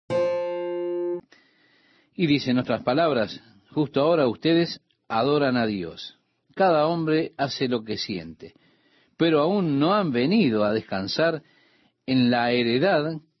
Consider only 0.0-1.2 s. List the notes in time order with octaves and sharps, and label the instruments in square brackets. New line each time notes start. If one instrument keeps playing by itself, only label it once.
[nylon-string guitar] F3